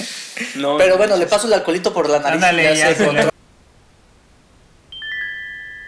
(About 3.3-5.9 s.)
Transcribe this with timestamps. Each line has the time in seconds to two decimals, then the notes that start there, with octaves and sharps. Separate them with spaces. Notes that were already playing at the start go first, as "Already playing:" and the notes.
4.92 G7
5.02 A6
5.12 B6
5.21 G#6